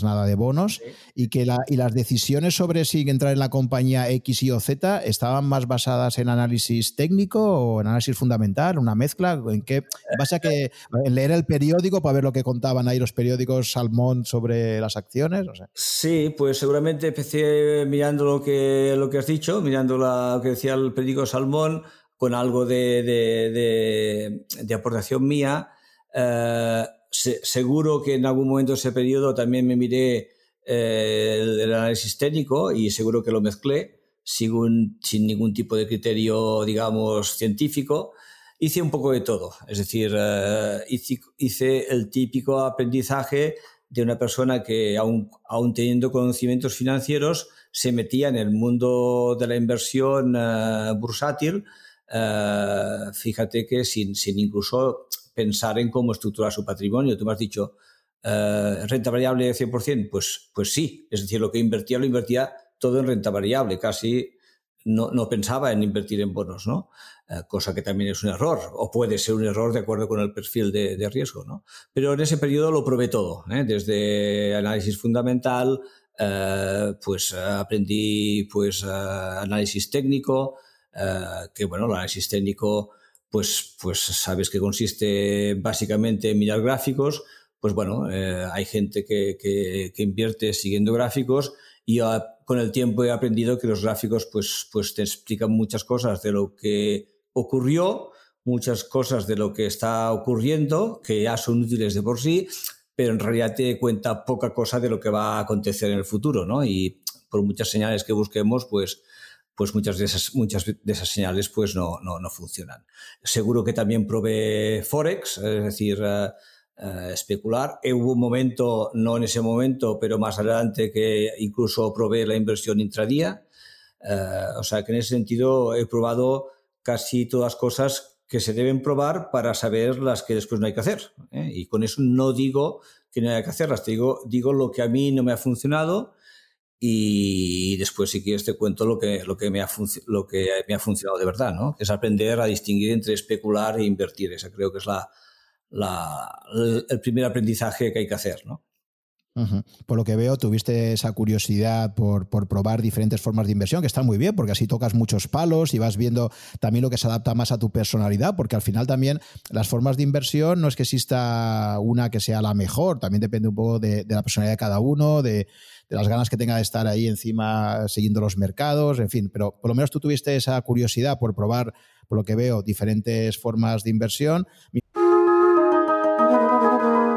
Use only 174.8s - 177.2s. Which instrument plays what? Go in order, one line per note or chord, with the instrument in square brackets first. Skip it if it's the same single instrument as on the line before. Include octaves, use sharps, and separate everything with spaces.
[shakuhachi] F4 [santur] G#4
[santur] G#4
G#4
G#4
D#4
D#4
D#4
D#4
[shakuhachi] A#3 [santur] D#4
[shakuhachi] B3
[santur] B4
[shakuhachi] A#3
[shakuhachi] B3 [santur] B4
[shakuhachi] A#3 [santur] G#4
[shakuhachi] B3
[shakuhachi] A#3 [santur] B4
[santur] B4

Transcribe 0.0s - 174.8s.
nada de bonos, y que la, y las decisiones sobre si entrar en la compañía X, Y o Z estaban más basadas en análisis técnico o en análisis fundamental, una mezcla, en qué base a que en leer el periódico para ver lo que contaban ahí los periódicos Salmón sobre las acciones. Sí, pues seguramente empecé mirando lo que, lo que has dicho, mirando lo que decía el periódico Salmón con algo de, de, de, aportación mía. Eh, seguro que en algún momento de ese periodo también me miré eh, el, análisis técnico y seguro que lo mezclé sin, sin, ningún tipo de criterio, digamos, científico. Hice un poco de todo, es decir, eh, hice, hice, el típico aprendizaje de una persona que, aún, aún teniendo conocimientos financieros, se metía en el mundo de la inversión bursátil, eh, fíjate que sin, sin, incluso pensar en cómo estructurar su patrimonio. Tú me has dicho, eh, renta variable de 100%, pues, pues sí, es decir, lo que invertía lo invertía todo en renta variable, casi no, no pensaba en invertir en bonos, ¿no? Eh, cosa que también es un error, o puede ser un error de acuerdo con el perfil de, riesgo, ¿no? Pero en ese periodo lo probé todo, desde análisis fundamental, pues aprendí pues análisis técnico, que bueno, el análisis técnico pues, pues sabes que consiste básicamente en mirar gráficos, pues bueno, eh, hay gente que, que, invierte siguiendo gráficos y con el tiempo he aprendido que los gráficos pues, pues te explican muchas cosas de lo que ocurrió, muchas cosas de lo que está ocurriendo, que ya son útiles de por sí, pero en realidad te cuenta poca cosa de lo que va a acontecer en el futuro, ¿no? Y por muchas señales que busquemos, pues, pues muchas de esas, muchas de esas señales pues no, no, no funcionan. Seguro que también provee Forex, es decir, eh, eh, especular. Eh, hubo un momento, no en ese momento, pero más adelante que incluso probé la inversión intradía. o sea que en ese sentido he probado casi todas las cosas que se deben probar para saber las que después no hay que hacer. Y con eso no digo que no haya que hacerlas, te digo, digo lo que a mí no me ha funcionado y después si quieres te cuento lo que, lo que, me, ha lo que me ha funcionado de verdad, ¿no? es aprender a distinguir entre especular e invertir. Ese creo que es la, la, el primer aprendizaje que hay que hacer, ¿no? Por lo que veo, tuviste esa curiosidad por, por, probar diferentes formas de inversión, que está muy bien, porque así tocas muchos palos y vas viendo también lo que se adapta más a tu personalidad, porque al final también las formas de inversión no es que exista una que sea la mejor, también depende un poco de, de la personalidad de cada uno, de, de las ganas que tenga de estar ahí encima siguiendo los mercados, en fin, pero por lo menos tú tuviste esa curiosidad por probar, por lo que veo, diferentes formas de inversión. Me